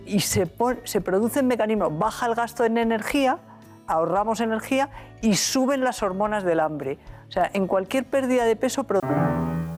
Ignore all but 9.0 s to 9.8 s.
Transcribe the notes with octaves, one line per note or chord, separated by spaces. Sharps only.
C3
D3
E2